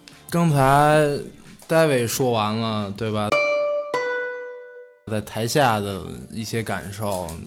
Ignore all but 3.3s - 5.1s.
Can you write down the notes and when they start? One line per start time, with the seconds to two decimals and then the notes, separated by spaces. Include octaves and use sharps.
3.32 D5
3.94 B4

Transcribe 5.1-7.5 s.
在台下的一些感受，